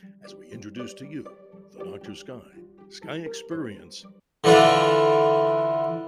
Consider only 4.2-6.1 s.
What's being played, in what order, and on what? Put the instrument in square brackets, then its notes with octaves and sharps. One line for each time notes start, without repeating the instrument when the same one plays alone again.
[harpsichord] D3 E3 D4 E4 F4